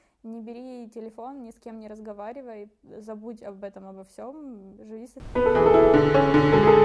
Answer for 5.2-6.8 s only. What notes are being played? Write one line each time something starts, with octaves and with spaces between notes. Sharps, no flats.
B3 B4
A4
E3 G#4
A4
E4
D3
C#4
D3
G#3 A4
G#4
A4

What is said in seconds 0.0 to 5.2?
не бери телефон, ни с кем не разговаривай, забудь об этом, обо всем, живи со